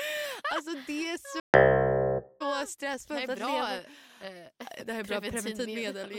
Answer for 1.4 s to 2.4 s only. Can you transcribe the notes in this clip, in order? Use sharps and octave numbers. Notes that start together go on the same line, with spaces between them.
C2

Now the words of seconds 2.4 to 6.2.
så stressfullt Det är att bra, leva. eh, Det här är bra preventivmedel.